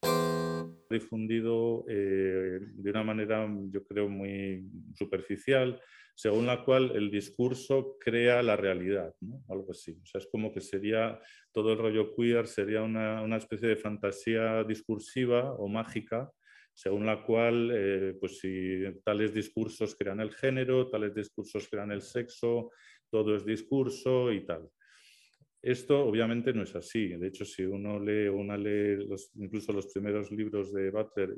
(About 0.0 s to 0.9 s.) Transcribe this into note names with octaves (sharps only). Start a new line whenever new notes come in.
E2 C5 G5 C6 D6